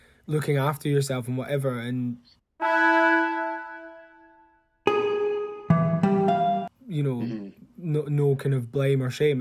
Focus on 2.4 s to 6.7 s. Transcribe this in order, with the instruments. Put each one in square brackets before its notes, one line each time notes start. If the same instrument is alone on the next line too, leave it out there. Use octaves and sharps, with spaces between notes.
[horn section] E4 [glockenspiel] A5 [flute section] F#6 G#6
[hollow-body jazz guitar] G#4
E3
G3
F5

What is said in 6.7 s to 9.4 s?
you know, mm-hmm. no no kind of blame or shame.